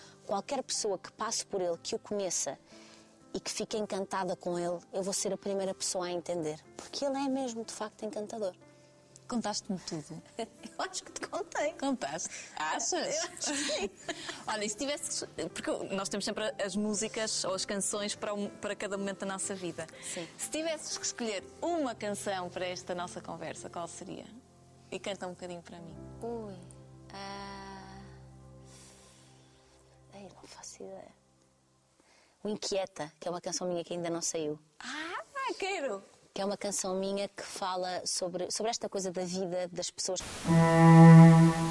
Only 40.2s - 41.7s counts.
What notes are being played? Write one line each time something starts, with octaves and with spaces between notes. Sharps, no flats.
E3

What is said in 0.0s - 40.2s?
Qualquer pessoa que passe por ele, que o conheça e que fique encantada com ele, eu vou ser a primeira pessoa a entender. Porque ele é mesmo, de facto, encantador. Contaste-me tudo. Eu acho que te contei. Contaste? Achas? Olha, e se tivesse. Porque nós temos sempre as músicas ou as canções para, um- para cada momento da nossa vida. Sim. Se tivesses que escolher uma canção para esta nossa conversa, qual seria? E canta um bocadinho para mim. Ui. Ah... Ei, não faço ideia. O Inquieta, que é uma canção minha que ainda não saiu. Ah, quero! Que é uma canção minha que fala sobre, sobre esta coisa da vida, das pessoas